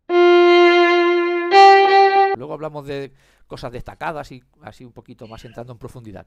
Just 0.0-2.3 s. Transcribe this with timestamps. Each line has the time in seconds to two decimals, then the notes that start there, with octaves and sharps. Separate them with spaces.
0.11 F4
1.51 G4
1.87 G4